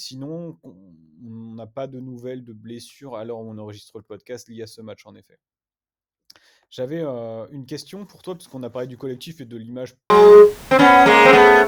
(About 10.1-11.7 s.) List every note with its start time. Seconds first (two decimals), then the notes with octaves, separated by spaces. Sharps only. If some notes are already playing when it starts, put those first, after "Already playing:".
Already playing: F#3 G#3
10.71 C4
10.79 B3 C#4
11.06 G#3 A#3
11.25 C4
11.33 A3 B3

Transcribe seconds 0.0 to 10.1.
Sinon, on n'a pas de nouvelles de blessures alors on enregistre le podcast lié à ce match, en effet. J'avais euh, une question pour toi, parce qu'on a parlé du collectif et de l'image